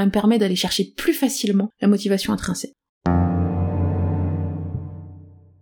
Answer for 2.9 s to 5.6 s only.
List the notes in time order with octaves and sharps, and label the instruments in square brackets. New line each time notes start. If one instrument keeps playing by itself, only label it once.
[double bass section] F#1 D3 D#3 [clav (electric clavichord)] F2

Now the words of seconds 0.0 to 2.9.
même permet d'aller chercher plus facilement la motivation intrinsèque.